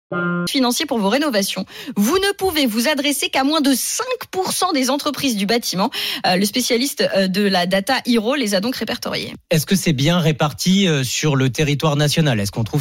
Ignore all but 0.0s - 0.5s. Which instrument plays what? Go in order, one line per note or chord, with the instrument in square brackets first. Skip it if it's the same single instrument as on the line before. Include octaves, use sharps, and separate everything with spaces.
[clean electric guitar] F3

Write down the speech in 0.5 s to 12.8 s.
financier pour vos rénovations, vous ne pouvez vous adresser qu'à moins de 5% des entreprises du bâtiment. Euh, le spécialiste euh, de la data Hero les a donc répertoriées. Est-ce que c'est bien réparti euh, sur le territoire national? Est-ce qu'on trouve